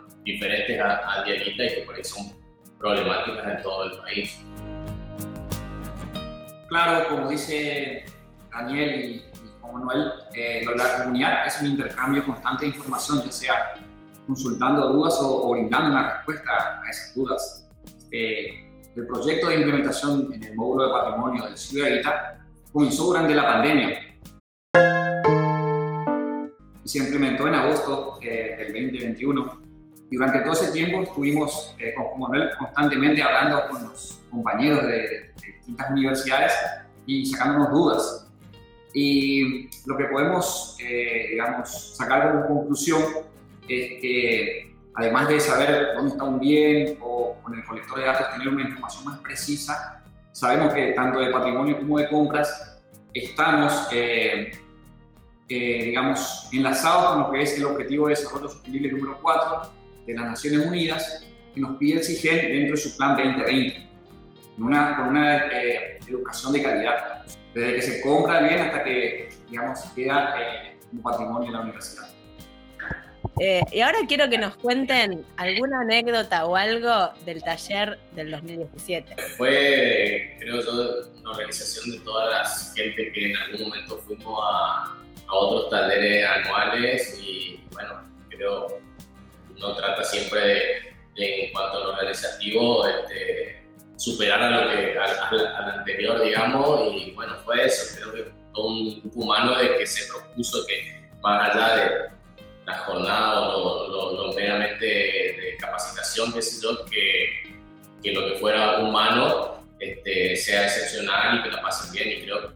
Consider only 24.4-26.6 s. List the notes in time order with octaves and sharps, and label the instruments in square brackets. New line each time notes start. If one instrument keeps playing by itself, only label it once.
[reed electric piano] E3 F5 [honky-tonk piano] C5 G#6
[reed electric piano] D#3 A5 C6 [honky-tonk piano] A4
[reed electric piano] B3 D4